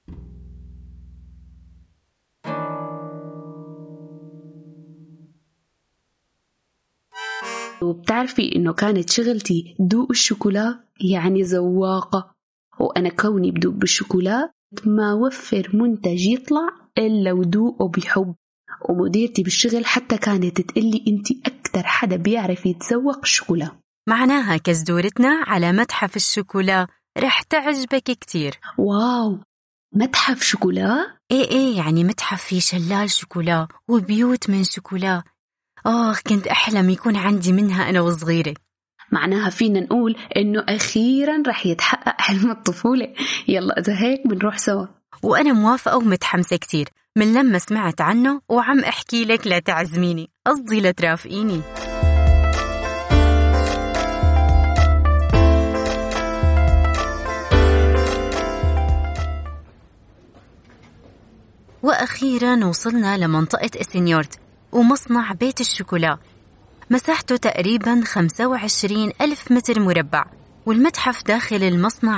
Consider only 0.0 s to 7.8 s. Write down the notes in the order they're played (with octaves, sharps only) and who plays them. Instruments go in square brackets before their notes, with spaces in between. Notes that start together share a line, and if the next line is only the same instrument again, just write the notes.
[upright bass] B1 E2
[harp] D#3 E3 C#4 D4
[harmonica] A4 G5 B5
G3 A#3 C#5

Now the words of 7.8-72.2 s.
وبتعرفي إنه كانت شغلتي دوق الشوكولا يعني زواقة. وأنا كوني بدوق بالشوكولا ما وفر منتج يطلع إلا ودوقه بحب. ومديرتي بالشغل حتى كانت تقلي أنت أكتر حدا بيعرف يتذوق الشوكولا معناها كزدورتنا على متحف الشوكولا. رح تعجبك كتير. واو! متحف شوكولا؟ إيه إيه يعني متحف فيه شلال شوكولا وبيوت من شوكولا. آه كنت أحلم يكون عندي منها أنا وصغيرة. معناها فينا نقول إنه أخيرا رح يتحقق حلم الطفولة. يلا إذا هيك بنروح سوا. وأنا موافقة ومتحمسة كتير. من لما سمعت عنه وعم أحكي لك لا تعزميني قصدي لا وأخيرا وصلنا لمنطقة السنيورت ومصنع بيت الشوكولا. مساحته تقريبا 25 ألف متر مربع والمتحف داخل المصنع